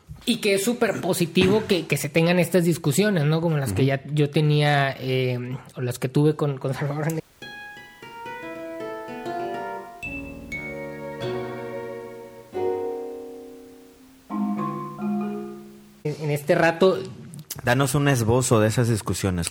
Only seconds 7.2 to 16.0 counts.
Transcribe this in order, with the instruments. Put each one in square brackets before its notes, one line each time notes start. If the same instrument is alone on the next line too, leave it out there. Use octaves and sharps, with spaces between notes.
[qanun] G#5
B5
A#4
B4
E4
E4
A4
B3
F4
G3
A#4
[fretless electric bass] D#1 A#1 C#4 [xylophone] E7
[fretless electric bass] D2 [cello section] A#4 C#5 [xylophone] C#7
[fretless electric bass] B2 [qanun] A#3 D#4 F#4
[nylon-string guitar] C4 D4 F#4 G#4 A#4
[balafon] G3 G#3 C4 D#4 E4
D3 E4 F4 C6 C#6
G#3 F4
F4 G#4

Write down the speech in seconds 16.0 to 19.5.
en este rato. Danos un esbozo de esas discusiones.